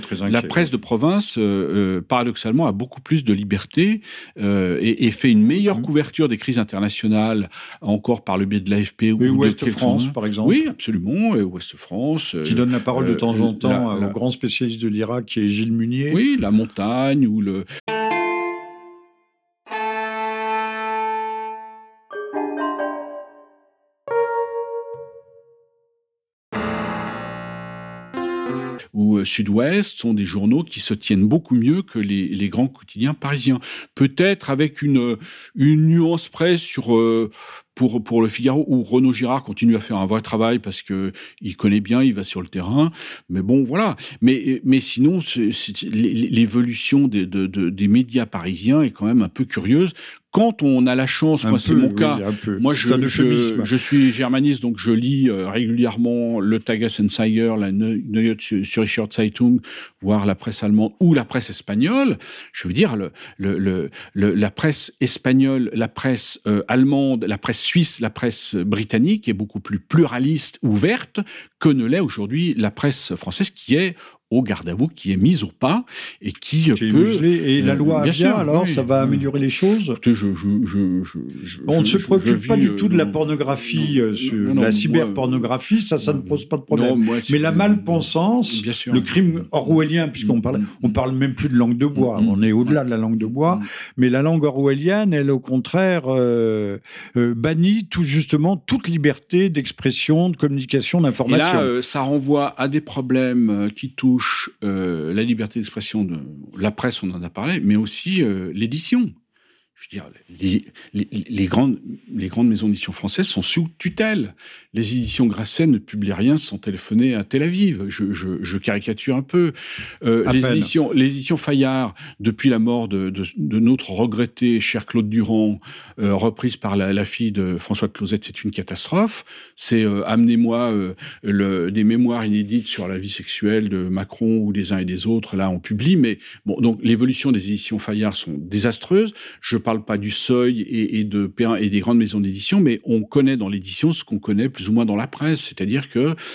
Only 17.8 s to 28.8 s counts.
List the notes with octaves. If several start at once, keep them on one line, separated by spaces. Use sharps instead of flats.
A3
F4
A3 A4
G#4 C#5 D6
D4 F4 G4 D#5 F#5 A5
C#5 E5 F5 A#5 C6
C#5 D5 F5 G5 B5
A#4 C#5
A#1 E2 A2 G#3 A3
A#1
C4 F4
C3 B3